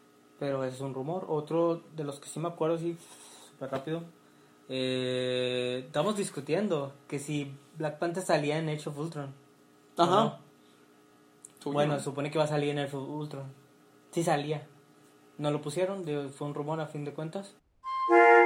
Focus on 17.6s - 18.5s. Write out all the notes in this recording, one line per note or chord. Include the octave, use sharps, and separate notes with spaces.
C6
F4 A#4 G#5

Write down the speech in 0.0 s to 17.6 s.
pero es un rumor. Otro de los que sí me acuerdo, sí, súper rápido, eh, estamos discutiendo que si Black Panther salía en Age of Ultron. ¿o Ajá. no? Bueno, se supone que va a salir en Age of Ultron. Sí salía. No lo pusieron, fue un rumor a fin de cuentas.